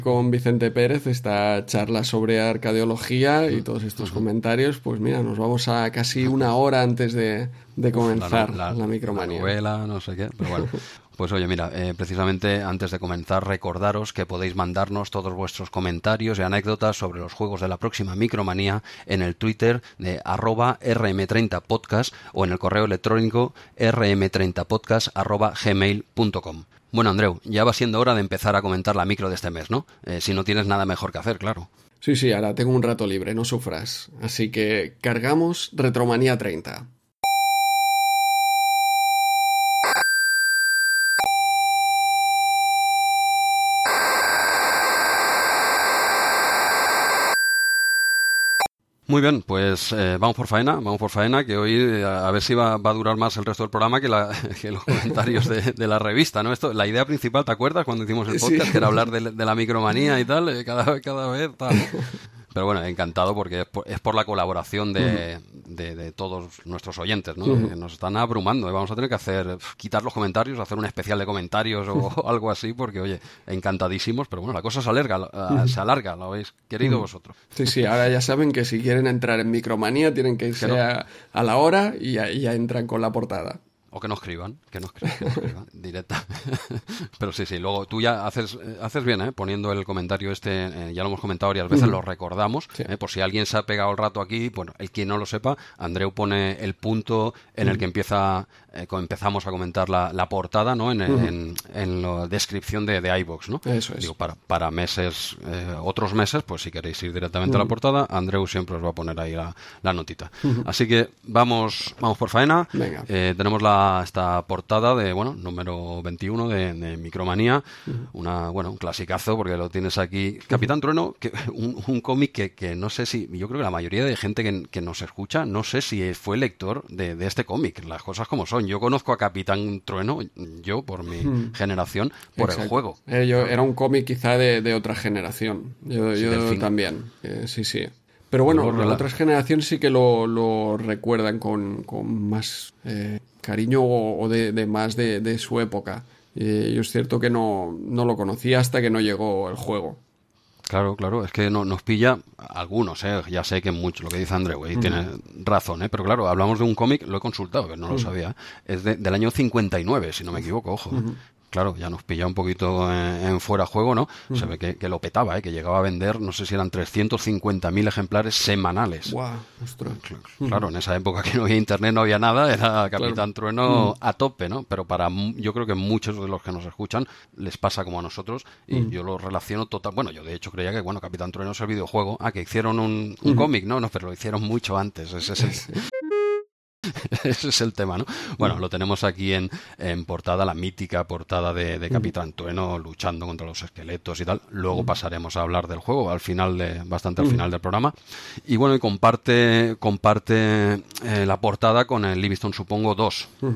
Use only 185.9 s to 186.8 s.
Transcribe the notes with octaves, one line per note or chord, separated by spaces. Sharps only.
C5
D#4
G#4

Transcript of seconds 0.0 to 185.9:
con Vicente Pérez, esta charla sobre arcadeología y todos estos comentarios, pues mira, nos vamos a casi una hora antes de, comenzar la, la, micromanía. novela, no sé qué, pero bueno. Pues oye, mira, eh, precisamente antes de comenzar, recordaros que podéis mandarnos todos vuestros comentarios y anécdotas sobre los juegos de la próxima Micromanía en el Twitter de arroba rm30podcast o en el correo electrónico rm30podcast arroba gmail.com. Bueno, Andreu, ya va siendo hora de empezar a comentar la micro de este mes, ¿no? Eh, si no tienes nada mejor que hacer, claro. Sí, sí, ahora tengo un rato libre, no sufras. Así que cargamos Retromanía 30. Muy bien, pues eh, vamos por faena, vamos por faena, que hoy eh, a ver si va, va, a durar más el resto del programa que, la, que los comentarios de, de, la revista, ¿no? Esto, la idea principal, ¿te acuerdas cuando hicimos el podcast? Sí. Que era hablar de, de, la micromanía y tal, eh, cada, cada vez tal. Pero bueno, encantado porque es por, es por la colaboración de. De, de, todos nuestros oyentes, ¿no? Uh -huh. Nos están abrumando. ¿eh? Vamos a tener que hacer, quitar los comentarios, hacer un especial de comentarios o algo así, porque oye, encantadísimos, pero bueno, la cosa se alarga, uh -huh. se alarga, lo habéis querido vosotros. Sí, sí, ahora ya saben que si quieren entrar en Micromanía tienen que irse a, a, la hora y ya, ya entran con la portada. O que no escriban, que no escriban, que no escriban directa. Pero sí, sí, luego tú ya haces, haces bien, ¿eh? poniendo el comentario este, eh, ya lo hemos comentado varias veces, lo recordamos, sí. ¿eh? por si alguien se ha pegado el rato aquí, bueno, el que no lo sepa, Andreu pone el punto en el que empieza, eh, empezamos a comentar la, la portada, ¿no? En, uh -huh. en, en, la descripción de, de iVox, ¿no? Eso es. Digo, para, para meses, eh, otros meses, pues si queréis ir directamente a la portada, Andreu siempre os va a poner ahí la, la notita. Así que vamos, vamos por faena. Venga. Eh, tenemos la esta portada de, bueno, número 21 de, de Micromanía, una, bueno, un clasicazo porque lo tienes aquí. Capitán Trueno, que, un, un cómic que, que, no sé si, yo creo que la mayoría de gente que, que nos escucha, no sé si fue lector de, de, este cómic, las cosas como son. Yo conozco a Capitán Trueno, yo por mi -huh. generación, por Exacto. el juego. Eh, yo, era un cómic quizá de, de, otra generación, yo, sí, yo también, eh, sí, sí. Pero bueno, las otras generaciones sí que lo, lo recuerdan con, con más eh, cariño o, de, de, más de, de, su época. Eh, yo es cierto que no, no lo conocía hasta que no llegó el juego. Claro, claro, es que no, nos pilla algunos, ¿eh? ya sé que mucho, lo que dice uh -huh. tiene razón, ¿eh? pero claro, hablamos de un cómic, lo he consultado, que no lo uh -huh. sabía, es de, del año 59, si no me equivoco, ojo. Uh -huh claro, ya nos pilla un poquito en, en fuera juego, ¿no? Uh -huh. Se ve que, que, lo petaba, ¿eh? que llegaba a vender, no sé si eran 350.000 ejemplares semanales. Wow, claro, en esa época que no había internet, no había nada, era Capitán claro. Trueno uh -huh. a tope, ¿no? Pero para, yo creo que muchos de los que nos escuchan les pasa como a nosotros y -huh. yo lo relaciono total. Bueno, yo de hecho creía que, bueno, Capitán Trueno es el videojuego. Ah, que hicieron un, un cómic, ¿no? No, pero lo hicieron mucho antes. Ese es el,